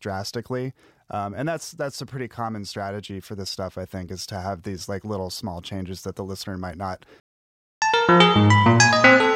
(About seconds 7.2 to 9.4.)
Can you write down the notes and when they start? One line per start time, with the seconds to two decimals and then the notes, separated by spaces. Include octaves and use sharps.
7.82 A5
7.94 A#4
8.09 F3
8.20 G#4
8.36 G#2
8.50 B5
8.66 A#2
8.80 G#5
8.93 D#5
9.04 C4
9.20 A4